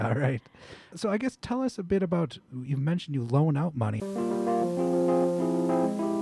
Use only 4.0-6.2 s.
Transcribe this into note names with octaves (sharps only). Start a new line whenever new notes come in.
G3
A#3 F4
G3
A#3 F4
F3
C4 F4 G#4
F3
C4 F4 G#4
F3
C4 E4 G#4
F3
C4 E4 G#4
G#3
E4 G4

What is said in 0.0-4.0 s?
All right. So I guess tell us a bit about you've mentioned you loan out money.